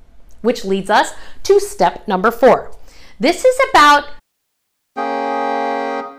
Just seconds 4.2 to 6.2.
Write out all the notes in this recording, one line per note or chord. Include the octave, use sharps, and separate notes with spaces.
A#3 C#4 G#4 G5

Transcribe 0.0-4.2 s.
which leads us to step number four. This is about